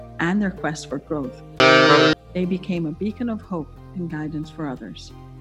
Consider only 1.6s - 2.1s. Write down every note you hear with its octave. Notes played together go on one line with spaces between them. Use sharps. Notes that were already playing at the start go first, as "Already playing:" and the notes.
Already playing: C3 D#3
D3
C3